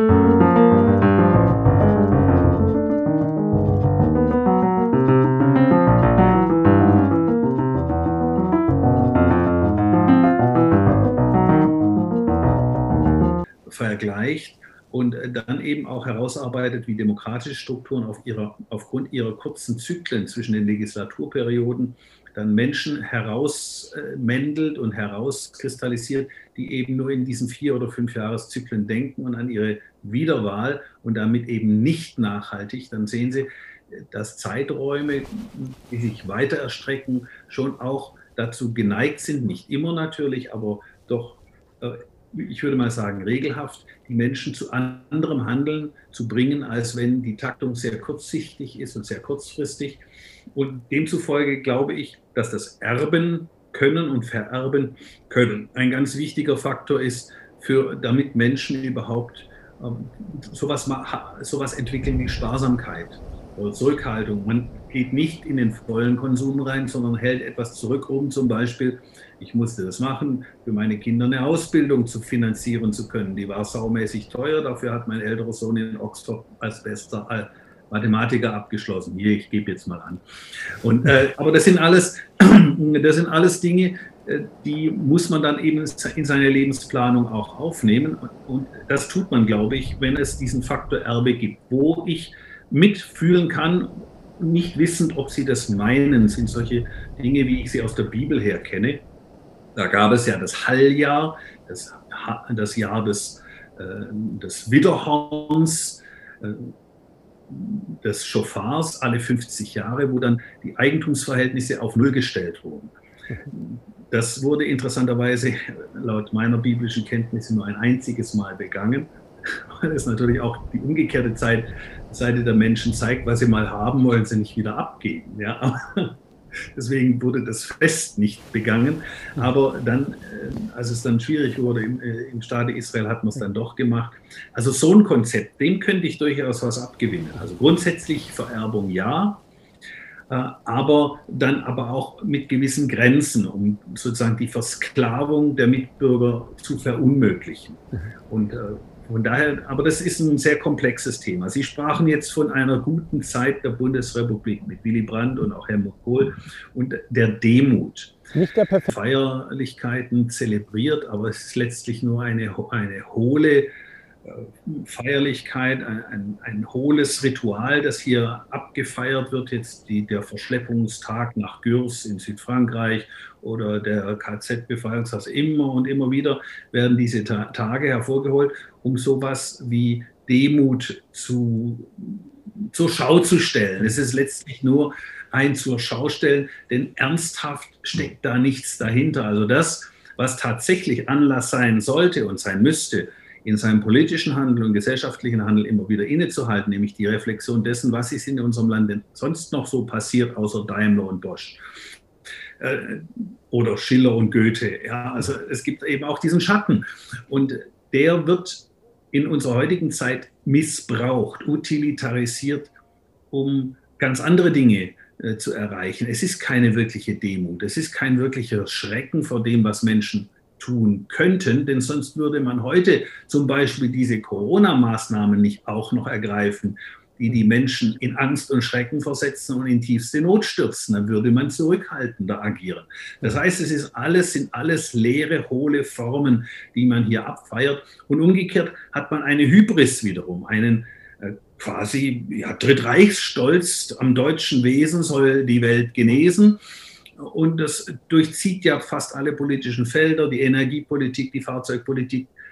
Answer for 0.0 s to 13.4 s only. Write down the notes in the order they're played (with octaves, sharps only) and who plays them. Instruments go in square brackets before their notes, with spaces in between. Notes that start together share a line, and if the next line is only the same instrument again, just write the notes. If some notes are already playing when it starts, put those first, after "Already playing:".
Already playing: [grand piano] A3
F#2
A#3
F3
A#3
G2
G2
G2
F3
A1
A1
G1
G#3
G2
F#1
F2
F#1
A3
D4
D4
D#3
D#3
G#3
G1
G1
G1
D#2
B3
B3
F#3
F#3
A#3
C3
C3
C3
C#3
C4
F3
A#1
A#1
F#3
E3
E3
G2
G#2
C#4
E3
A#3
C3
C3
E2
E2
E2
B3
F#3
E4
F#1
B2
B2
F2
F2
F2
G#2
G#2
F3
C4
F4
B2
E3
G2
G#1
B3
B1
F#3
D#3
D#3
G#2
F3
A#3
E2
B1
B1
B1
D#2
D#2
F3